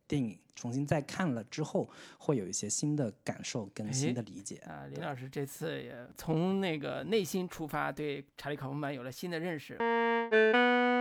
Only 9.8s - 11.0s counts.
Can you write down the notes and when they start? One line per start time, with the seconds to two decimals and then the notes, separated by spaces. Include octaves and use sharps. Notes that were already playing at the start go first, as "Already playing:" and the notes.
Already playing: A#3
10.32 A3
10.53 B3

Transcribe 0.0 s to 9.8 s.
电影重新再看了之后，会有一些新的感受跟新的理解啊。林老师这次也从那个内心出发，对查理·考夫曼有了新的认识。